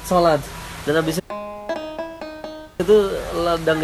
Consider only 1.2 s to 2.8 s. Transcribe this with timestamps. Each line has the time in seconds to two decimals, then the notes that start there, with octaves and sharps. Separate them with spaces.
1.30 G#3
1.69 E4
1.76 D#4
1.98 E4
2.21 D#4
2.44 D#4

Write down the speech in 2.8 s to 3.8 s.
itu ladang